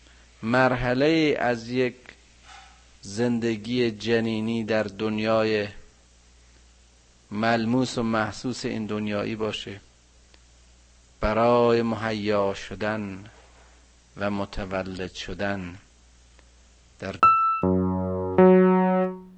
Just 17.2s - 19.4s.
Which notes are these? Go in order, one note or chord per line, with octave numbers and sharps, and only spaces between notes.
E6
F#2
F#3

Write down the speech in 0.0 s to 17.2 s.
مرحله از یک زندگی جنینی در دنیای ملموس و محسوس این دنیایی باشه؟ برای مهیا شدن و متولد شدن در